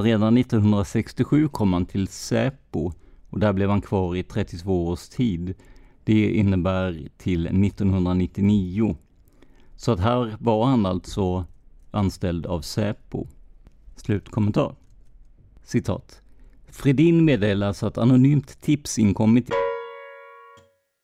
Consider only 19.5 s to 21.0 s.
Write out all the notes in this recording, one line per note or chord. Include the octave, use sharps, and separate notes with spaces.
A#4 C#5 B5